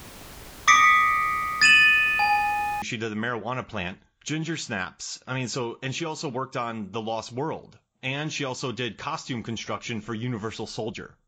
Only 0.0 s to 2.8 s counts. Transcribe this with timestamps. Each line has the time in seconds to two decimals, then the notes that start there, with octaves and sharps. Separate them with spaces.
0.68 D6 D#6 A#6 B6 C#7 D7
1.61 A6 D#7 E7 F#7
2.19 G#5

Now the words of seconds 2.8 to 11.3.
She did The Marijuana Plant, Ginger Snaps. I mean, so, and she also worked on The Lost World. And she also did costume construction for Universal Soldier.